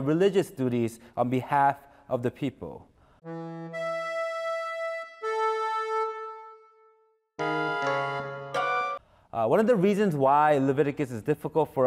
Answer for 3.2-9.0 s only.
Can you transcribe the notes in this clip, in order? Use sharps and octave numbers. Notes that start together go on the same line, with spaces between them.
E3
E5
A4
D#3 G#4 F5 B5
C#3 A4 C#5
B4 C#5 F5 F#5 D6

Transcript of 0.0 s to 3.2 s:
religious duties on behalf of the people.